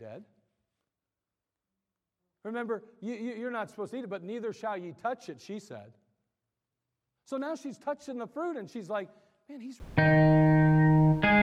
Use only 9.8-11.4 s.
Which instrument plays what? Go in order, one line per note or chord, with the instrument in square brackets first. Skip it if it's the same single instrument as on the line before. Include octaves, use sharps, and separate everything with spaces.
[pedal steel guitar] D#3 D#4
G#3 G#4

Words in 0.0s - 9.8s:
dead. Remember, you, you, are not supposed to eat it, but neither shall ye touch it, she said. So now she's touching the fruit and she's like, man, he's